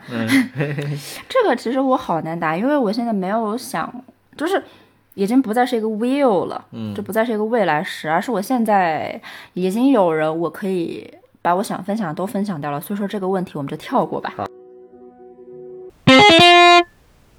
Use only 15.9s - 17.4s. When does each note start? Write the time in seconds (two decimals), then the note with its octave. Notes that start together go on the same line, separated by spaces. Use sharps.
16.09 C4
16.19 G#4
16.29 E4
16.40 F4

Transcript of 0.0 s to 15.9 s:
嗯这个其实我好难答，因为我现在没有想，就是 已经不再是一个 will 了，嗯这不再是一个未来时，而是我现在 已经有人，我可以把我想分享的都分享掉了，所以说这个问题我们就跳过吧。